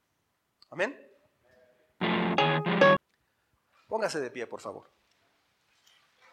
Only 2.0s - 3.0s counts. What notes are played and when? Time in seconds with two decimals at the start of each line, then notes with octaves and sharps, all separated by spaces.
2.01 F#2 F3 A3
2.38 D#3 E3 G#4 C#5
2.66 F3 G3 G#3
2.81 D#3 F3 G3 C#5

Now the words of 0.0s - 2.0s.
Amén.